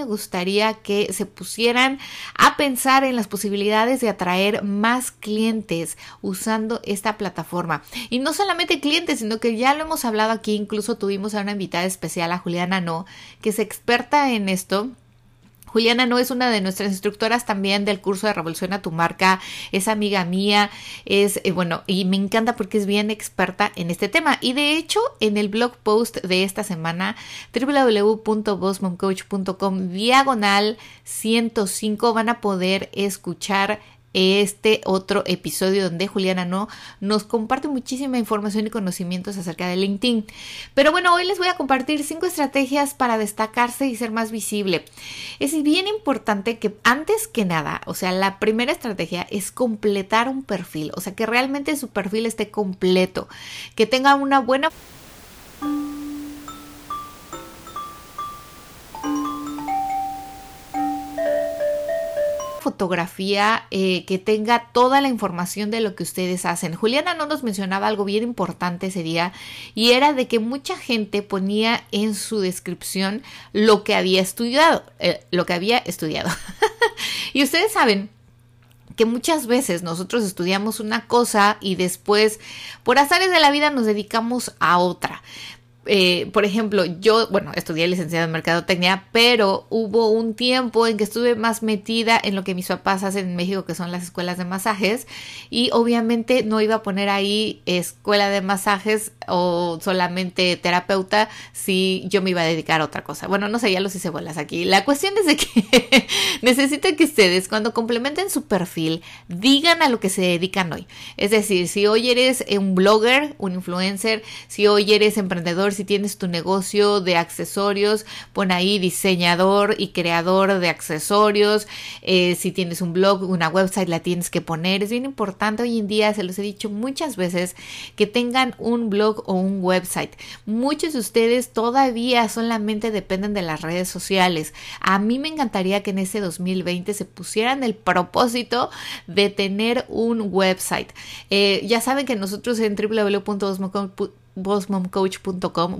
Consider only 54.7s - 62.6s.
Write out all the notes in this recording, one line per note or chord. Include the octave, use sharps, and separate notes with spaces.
D4 C5 D6
E6
D6
E4 G4 C5 E6
E6
D6
D6
A5
D4 A4 C5 C6
C6
D6
E6
A5
G5
G5
D4 C5 G5
E5
D5
E5
D5
E5
D5
C6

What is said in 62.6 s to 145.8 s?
fotografía, eh, que tenga toda la información de lo que ustedes hacen. Juliana no nos mencionaba algo bien importante ese día y era de que mucha gente ponía en su descripción lo que había estudiado, eh, lo que había estudiado. y ustedes saben que muchas veces nosotros estudiamos una cosa y después, por azares de la vida, nos dedicamos a otra. Eh, por ejemplo, yo, bueno, estudié licenciado en mercadotecnia, pero hubo un tiempo en que estuve más metida en lo que mis papás hacen en México, que son las escuelas de masajes, y obviamente no iba a poner ahí escuela de masajes o solamente terapeuta si yo me iba a dedicar a otra cosa. Bueno, no sé, ya los hice bolas aquí. La cuestión es de que necesito que ustedes, cuando complementen su perfil, digan a lo que se dedican hoy. Es decir, si hoy eres un blogger, un influencer, si hoy eres emprendedor, si tienes tu negocio de accesorios, pon ahí diseñador y creador de accesorios. Eh, si tienes un blog, una website, la tienes que poner. Es bien importante hoy en día, se los he dicho muchas veces, que tengan un blog o un website. Muchos de ustedes todavía solamente dependen de las redes sociales. A mí me encantaría que en ese 2020 se pusieran el propósito de tener un website. Eh, ya saben que nosotros en www.osmocom.com bossmomcoach.com.